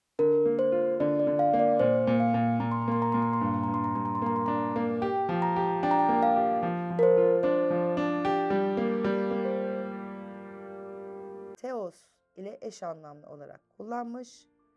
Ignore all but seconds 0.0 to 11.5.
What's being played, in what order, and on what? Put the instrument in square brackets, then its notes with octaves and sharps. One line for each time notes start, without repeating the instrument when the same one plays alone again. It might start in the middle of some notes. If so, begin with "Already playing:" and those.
[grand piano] D3 [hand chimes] A#4
[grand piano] A#3
[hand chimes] C5
[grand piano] F4
[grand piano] D3 [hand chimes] D5
[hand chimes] D5
[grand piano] D3
[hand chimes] F5
[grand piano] A#3
[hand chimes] D5
[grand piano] A#2 [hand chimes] C5
[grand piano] A#2
[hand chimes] F5
[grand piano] A#2
[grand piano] A#2 [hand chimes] A#5
[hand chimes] C6
A#5
[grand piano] A#3 [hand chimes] C6
[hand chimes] A#5
[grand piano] A#2 [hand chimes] C6
[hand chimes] A#5
C6
[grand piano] G2 [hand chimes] A#5
[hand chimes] C6
[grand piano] G2 [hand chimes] A#5
[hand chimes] C6
A#5
[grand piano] G2 [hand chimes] C6
[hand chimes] A#5
C6
[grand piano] A#3 [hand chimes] A#5
[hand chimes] C6
[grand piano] D4 [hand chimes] A#5
[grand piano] A#3
[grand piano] G4 [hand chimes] G5
[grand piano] F3
[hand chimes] A#5
[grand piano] G4
[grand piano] D4 [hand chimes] G5
[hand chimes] A#5
G5
[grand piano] A#3
[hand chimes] F5
[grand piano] G4
F3
F3
[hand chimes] A#4
C5
[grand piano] F4
[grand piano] D4 [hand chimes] C5
[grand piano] F3
D4
G4
G3
A#3
G3
A#3
[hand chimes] C5